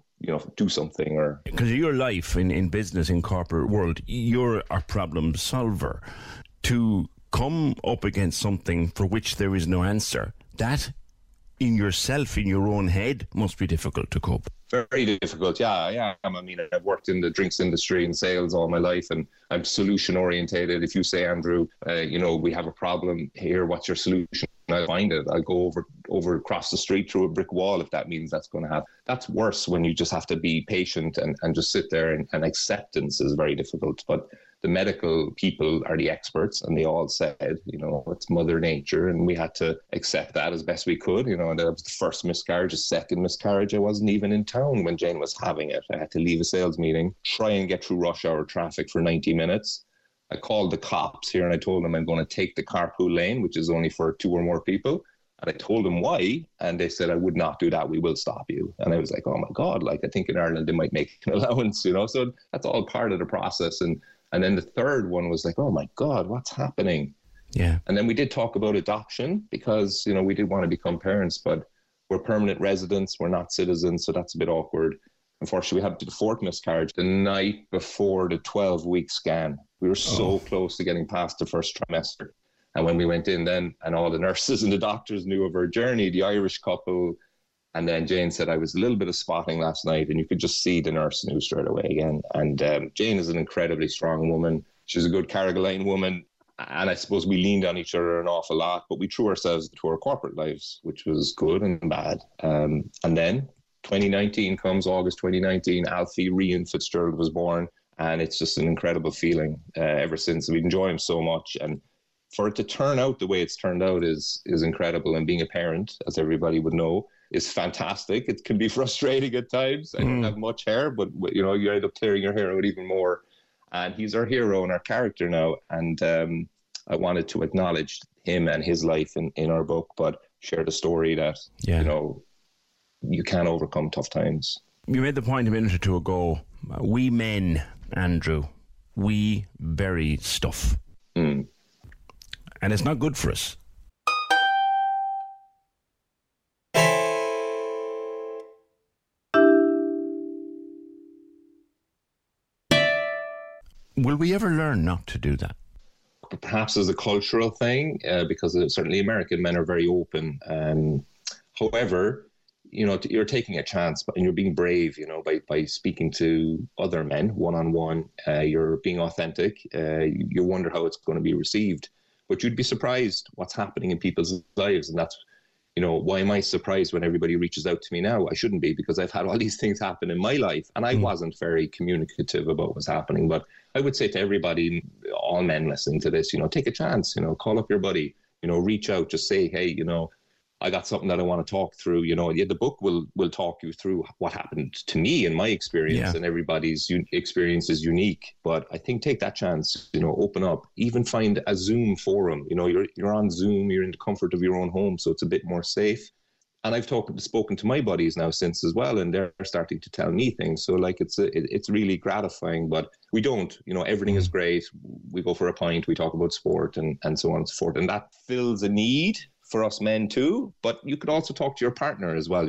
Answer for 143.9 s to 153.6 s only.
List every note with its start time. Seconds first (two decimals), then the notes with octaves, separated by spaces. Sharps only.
144.07 D#6
144.31 G5
146.75 C4 E4 A4 C#5 G#5 B5
149.34 D4 E4 G4 E5
152.71 D5 E5